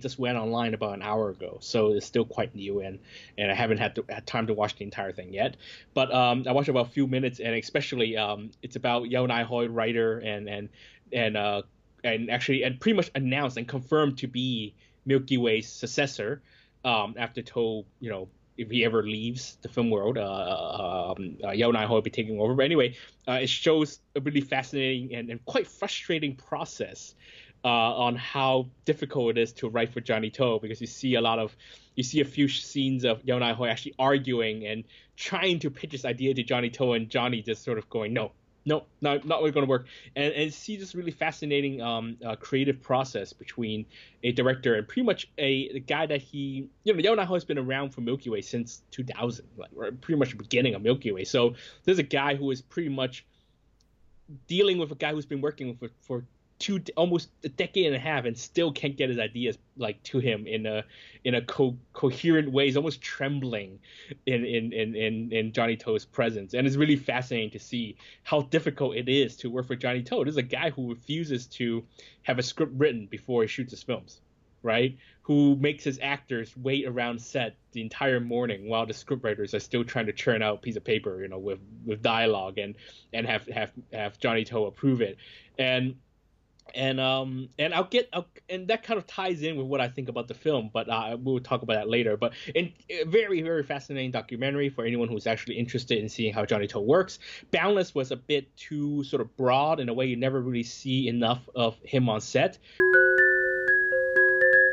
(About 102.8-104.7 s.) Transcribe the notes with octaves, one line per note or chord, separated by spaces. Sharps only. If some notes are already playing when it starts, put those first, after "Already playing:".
Already playing: F#4 G#6
C5 F#6
F#4 A6
C5
F#4 G#6
C5
F#4 G#6
G#6
C5 A6
G#6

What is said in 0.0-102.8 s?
just went online about an hour ago, so it's still quite new and and I haven't had, to, had time to watch the entire thing yet. But um, I watched about a few minutes, and especially um, it's about Yau Nai Hoi, writer, and and and uh, and actually and pretty much announced and confirmed to be Milky Way's successor um, after To, you know, if he ever leaves the film world, uh, um, uh, Yau Nai will be taking over. But anyway, uh, it shows a really fascinating and, and quite frustrating process uh, on how difficult it is to write for Johnny To because you see a lot of you see a few scenes of Yau Nai actually arguing and trying to pitch his idea to Johnny To and Johnny just sort of going no. No, not not going to work. And and see this really fascinating um, uh, creative process between a director and pretty much a, a guy that he, you know, Yau Nai Ho has been around for Milky Way since 2000, like pretty much the beginning of Milky Way. So there's a guy who is pretty much dealing with a guy who's been working for for two almost a decade and a half and still can't get his ideas like to him in a in a co- coherent way. He's almost trembling in in, in in in Johnny To's presence, and it's really fascinating to see how difficult it is to work for Johnny To. This is a guy who refuses to have a script written before he shoots his films. Right, who makes his actors wait around set the entire morning while the scriptwriters are still trying to churn out a piece of paper, you know, with with dialogue and and have have have Johnny To approve it, and and um and I'll get I'll, and that kind of ties in with what I think about the film, but uh, we'll talk about that later. But in very very fascinating documentary for anyone who's actually interested in seeing how Johnny To works. Boundless was a bit too sort of broad in a way you never really see enough of him on set.